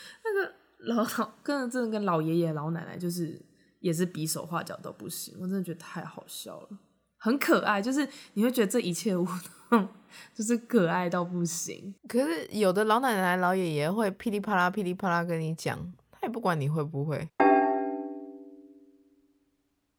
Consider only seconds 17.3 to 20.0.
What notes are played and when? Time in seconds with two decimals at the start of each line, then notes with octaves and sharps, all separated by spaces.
17.40 C#4 D4 G4 B4 E5 A5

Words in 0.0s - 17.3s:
那个老老跟真的跟老爷爷老奶奶就是也是比手画脚都不行，我真的觉得太好笑了。很可爱，就是你会觉得这一切物就是可爱到不行。可是有的老奶奶、老爷爷会噼里啪啦、噼里啪啦跟你讲，他也不管你会不会。